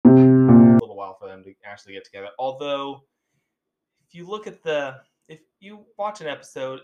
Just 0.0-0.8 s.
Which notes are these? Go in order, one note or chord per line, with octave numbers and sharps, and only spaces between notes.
C3
A#2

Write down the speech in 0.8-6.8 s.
a little while for them to actually get together. Although, if you look at the, if you watch an episode,